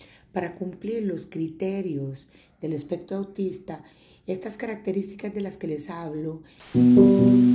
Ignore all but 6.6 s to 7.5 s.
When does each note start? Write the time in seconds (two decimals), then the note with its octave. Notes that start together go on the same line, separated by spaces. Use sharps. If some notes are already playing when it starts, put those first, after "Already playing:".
6.74 B2
6.97 G3
7.18 B2